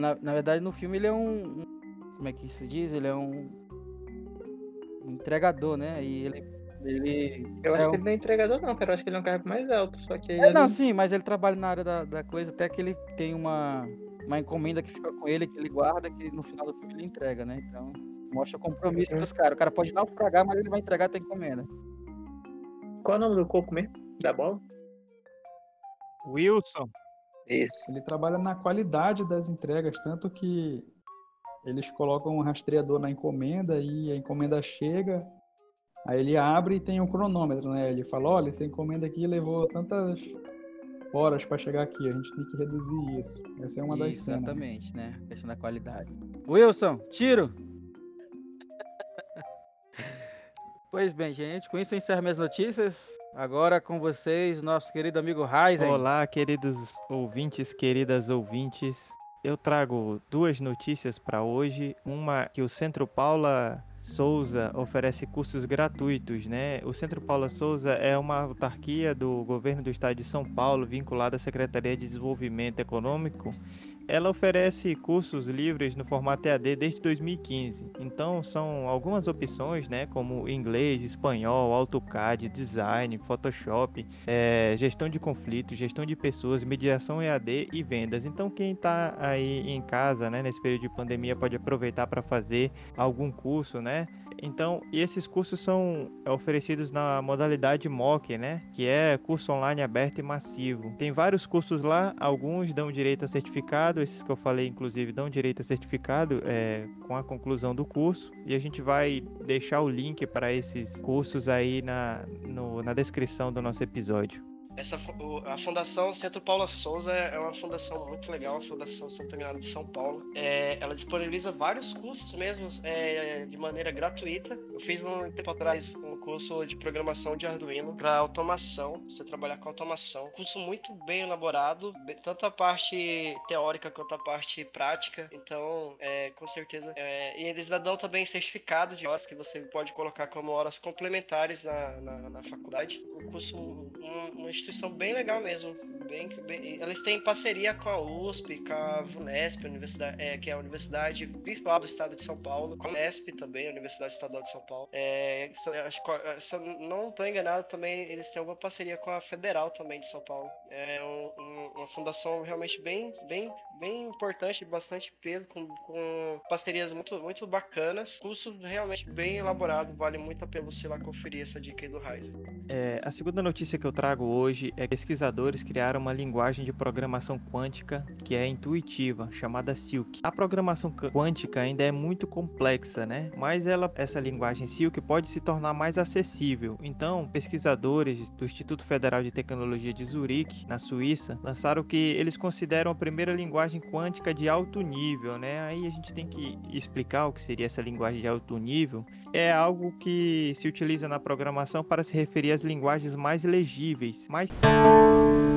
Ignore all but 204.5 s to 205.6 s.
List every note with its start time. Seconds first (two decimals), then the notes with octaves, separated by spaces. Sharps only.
204.63 D3 A3
204.84 A3